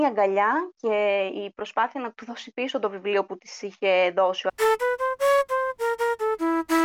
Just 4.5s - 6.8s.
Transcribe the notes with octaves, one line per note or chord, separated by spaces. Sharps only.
A4
B4
C5
C#5
C5
A#4
A#4
A4
E4
E4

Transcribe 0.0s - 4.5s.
αγκαλιά και η προσπάθεια να του δώσει πίσω το βιβλίο που της είχε δώσει ο